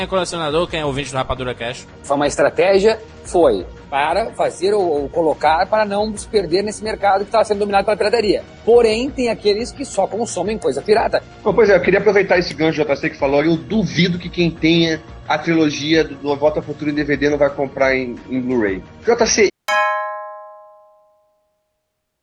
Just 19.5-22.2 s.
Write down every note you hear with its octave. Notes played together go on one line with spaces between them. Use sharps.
D#5 G#5 C6 E6 G#6 C#7